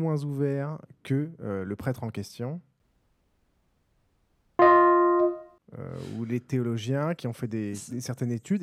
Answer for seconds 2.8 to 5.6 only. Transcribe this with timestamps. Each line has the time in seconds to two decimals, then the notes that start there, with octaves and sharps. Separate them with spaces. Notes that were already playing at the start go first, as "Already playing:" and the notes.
4.59 F4 D#5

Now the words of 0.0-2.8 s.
moins ouverts que euh, le prêtre en question